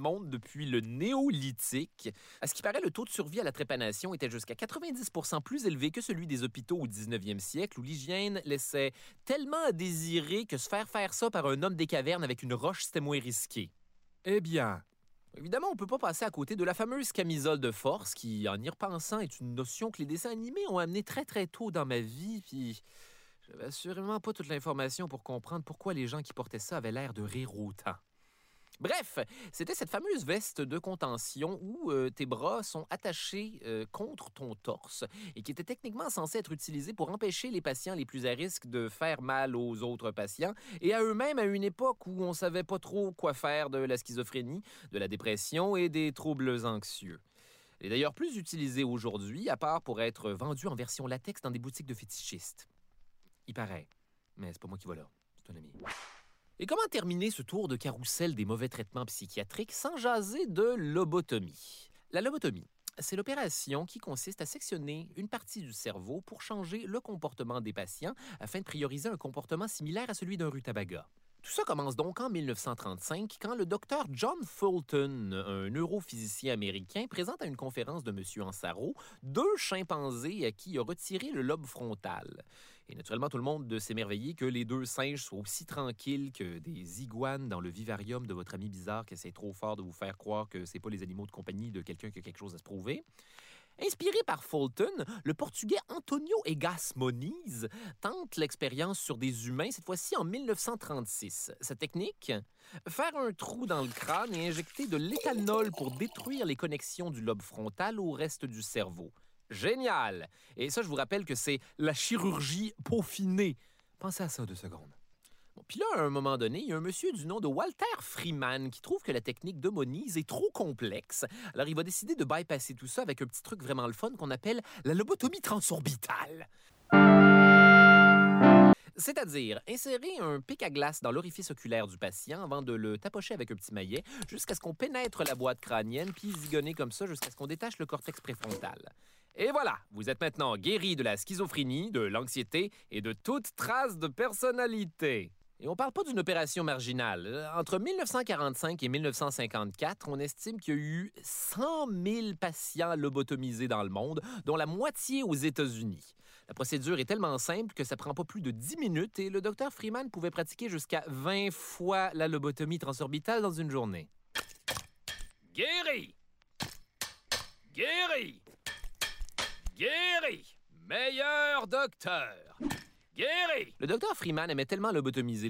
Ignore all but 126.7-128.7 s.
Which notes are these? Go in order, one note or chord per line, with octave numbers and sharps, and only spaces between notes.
D3 G3 D4 G4 F5
E5
F5
C3 G3 D4 F4 E5